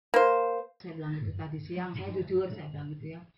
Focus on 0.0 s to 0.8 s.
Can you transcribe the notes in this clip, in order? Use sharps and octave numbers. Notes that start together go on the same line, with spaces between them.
A#3 C5